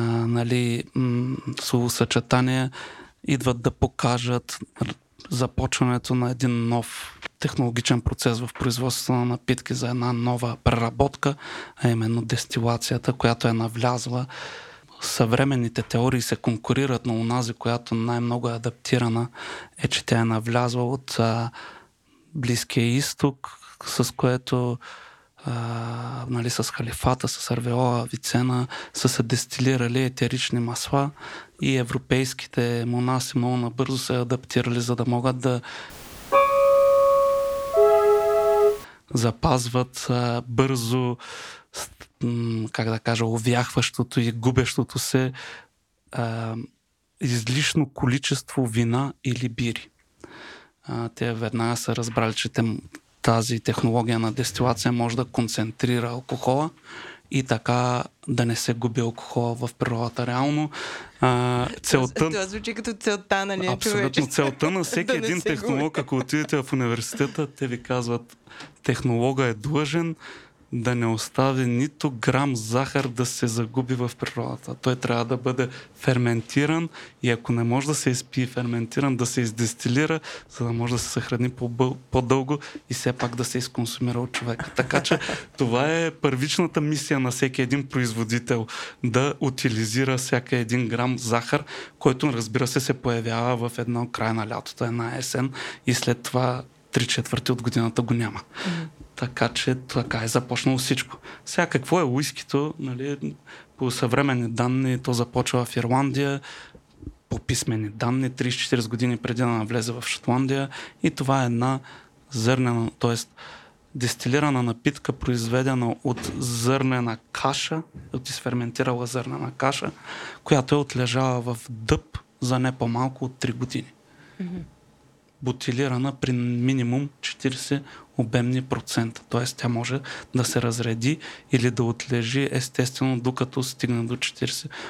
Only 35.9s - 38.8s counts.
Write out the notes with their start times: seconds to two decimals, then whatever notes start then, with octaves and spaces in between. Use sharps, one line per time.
36.32 C#5 D6 D#6
37.73 G#4 E5